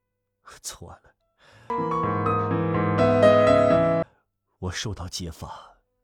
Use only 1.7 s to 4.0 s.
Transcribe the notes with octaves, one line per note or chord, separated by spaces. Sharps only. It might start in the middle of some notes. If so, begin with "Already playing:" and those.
Already playing: A#3 B5
E3
C#6
G#2
A#3 D#6
E3
G#2
B3 E5
G#3 D#5
C#3 E5
E3 E5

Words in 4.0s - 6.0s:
我受到揭发；